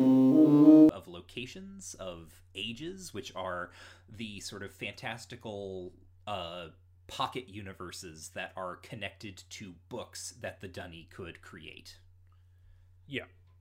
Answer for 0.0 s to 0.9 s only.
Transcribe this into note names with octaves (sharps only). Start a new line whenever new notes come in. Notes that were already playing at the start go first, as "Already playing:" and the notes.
Already playing: C3
D#3
D3
D#3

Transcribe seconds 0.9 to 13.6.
of locations, of ages, which are the sort of fantastical. Uh, pocket universes that are connected to books that the D'ni could create. Yeah,